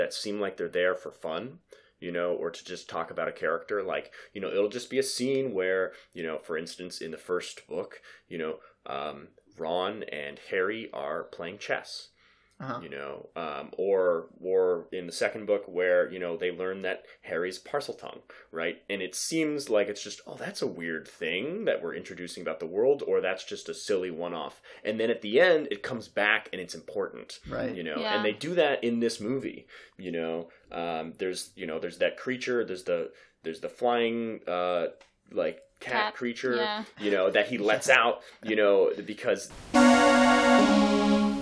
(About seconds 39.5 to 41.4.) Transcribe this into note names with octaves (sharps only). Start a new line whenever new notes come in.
B3 D4 C#5 F5 F#5 A#5
G#3 C#4